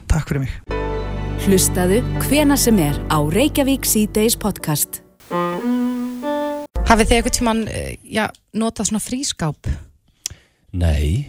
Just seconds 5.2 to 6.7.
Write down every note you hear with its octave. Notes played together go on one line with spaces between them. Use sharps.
F3
B3
D4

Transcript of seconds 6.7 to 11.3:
Hafið þið eitthvað tímann, já, notað svona frískáp? Nei.